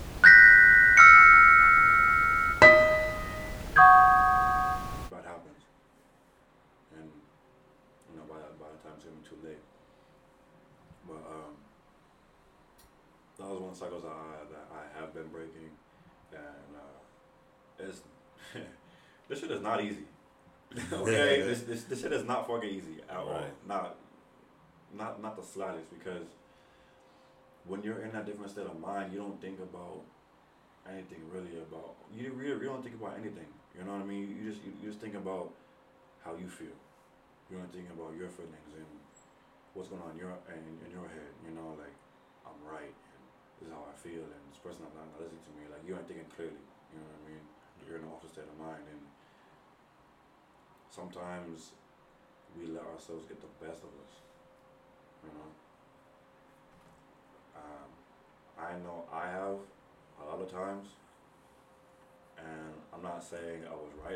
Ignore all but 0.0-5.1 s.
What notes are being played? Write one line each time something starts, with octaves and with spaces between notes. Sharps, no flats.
F#6 G6 A#6 B6
E6 F6 C#7
D#5 B6
F#5 C#6 D#6 G6 G#6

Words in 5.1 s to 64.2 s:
bad happens, and you know by that by the time it's gonna be too late. But um, that was one of the cycles I that I have been breaking, and. Uh, it's this shit is not easy. okay, this, this this shit is not fucking easy at all. Right. Not not not the slightest because when you're in that different state of mind, you don't think about anything really about you really you don't think about anything. You know what I mean? You just you, you just think about how you feel. You don't think about your feelings and what's going on in your in, in your head. You know, like I'm right and this is how I feel and this person not, not listening to me. Like you aren't thinking clearly. You know what I mean? You're in an awful state of mind and sometimes we let ourselves get the best of us. You know. Um, I know I have a lot of times, and I'm not saying I was right